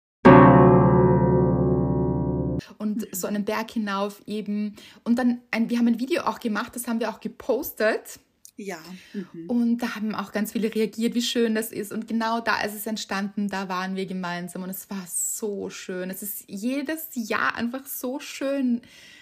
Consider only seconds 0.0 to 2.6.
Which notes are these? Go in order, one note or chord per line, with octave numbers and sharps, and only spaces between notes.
D2 C3 F3 F#3 C4 C#5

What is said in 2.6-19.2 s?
und mhm. so einen Berg hinauf eben. Und dann, ein, wir haben ein Video auch gemacht, das haben wir auch gepostet. Ja. Mhm. Und da haben auch ganz viele reagiert, wie schön das ist. Und genau da ist es entstanden, da waren wir gemeinsam und es war so schön. Es ist jedes Jahr einfach so schön.